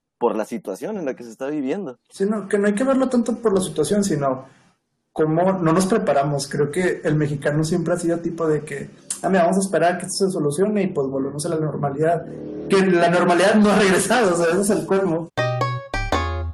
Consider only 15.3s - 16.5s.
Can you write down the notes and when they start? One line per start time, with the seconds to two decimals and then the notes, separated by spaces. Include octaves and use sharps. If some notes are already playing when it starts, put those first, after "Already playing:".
15.37 B2 G4 D#5
15.61 C#5
15.94 D1 G4
16.12 E2 F4 G#4 C#5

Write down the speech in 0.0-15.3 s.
por la situación en la que se está viviendo. Sí, no, que no hay que verlo tanto por la situación, sino cómo no nos preparamos. Creo que el mexicano siempre ha sido tipo de que, ah, mira, vamos a esperar a que esto se solucione y pues volvemos a la normalidad. Que la normalidad no ha regresado, o sea, ese es el colmo.